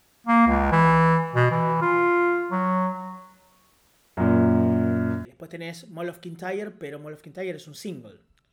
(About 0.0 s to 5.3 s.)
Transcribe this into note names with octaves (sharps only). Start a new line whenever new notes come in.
A#3
C#2
E3
B2
E3
F4
F#3
F#2 A#2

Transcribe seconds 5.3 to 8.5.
Después tenés Mall of Kintyre, pero Mall of Kintyre es un single.